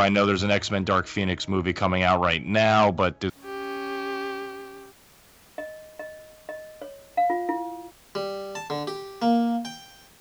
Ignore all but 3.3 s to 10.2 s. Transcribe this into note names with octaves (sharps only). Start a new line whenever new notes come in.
C#4 G4
D#5
D#5
D#5
C#5
F5
F4
E4
G3
A5
D3
G4
A#3
G5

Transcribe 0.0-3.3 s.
I know there's an X Men Dark Phoenix movie coming out right now, but do